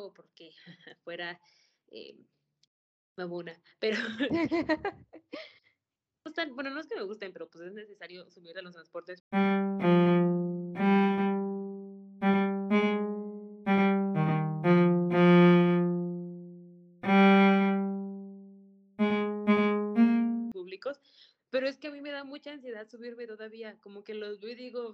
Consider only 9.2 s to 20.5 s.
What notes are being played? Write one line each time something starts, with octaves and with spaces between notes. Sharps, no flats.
G3
F3
G3
G3
G#3
G3
D#3
F3
F3
G3
G#3
G#3
A#3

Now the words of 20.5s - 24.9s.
públicos, pero es que a mí me da mucha ansiedad subirme todavía, como que los veo y digo,